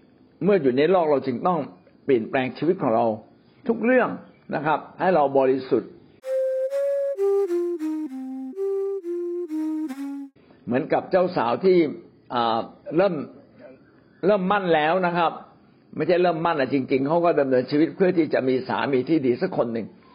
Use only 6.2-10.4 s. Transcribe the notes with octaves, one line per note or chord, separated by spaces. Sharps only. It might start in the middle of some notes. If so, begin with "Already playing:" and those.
C5
C#5
G4
F4
D#4
C4
G4
F4
D#4
C4
C#4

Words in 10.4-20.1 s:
เหมือนกับเจ้าสาวที่เริ่มเริ่มมั่นแล้วนะครับไม่ใช่เริ่มมั่นอะจริง ๆเขาก็ดำเนินชีวิตเพื่อที่จะมีสามีที่ดีสักคนหนึ่ง